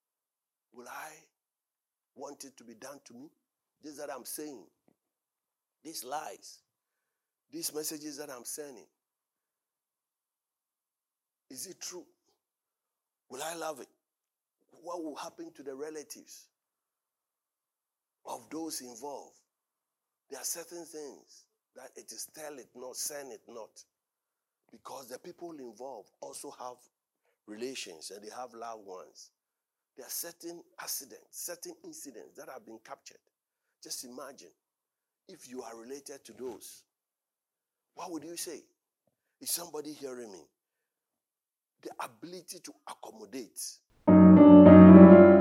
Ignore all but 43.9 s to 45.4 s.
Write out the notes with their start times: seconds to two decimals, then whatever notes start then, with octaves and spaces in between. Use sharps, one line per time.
44.07 F#2 D#4
44.37 F#2 D4
44.66 F#2 D#4
44.88 E4
44.95 G3
45.00 E4
45.10 F4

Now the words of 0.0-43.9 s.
will I want it to be done to me? This that I'm saying, these lies, these messages that I'm sending, is it true? Will I love it? What will happen to the relatives of those involved? There are certain things that it is tell it not, send it not. Because the people involved also have relations and they have loved ones. There are certain accidents, certain incidents that have been captured. Just imagine if you are related to those. What would you say? Is somebody hearing me? The ability to accommodate,